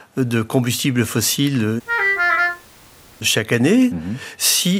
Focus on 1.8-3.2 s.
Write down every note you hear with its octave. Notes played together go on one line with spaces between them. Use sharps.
A#4
G4
F4
E4
F4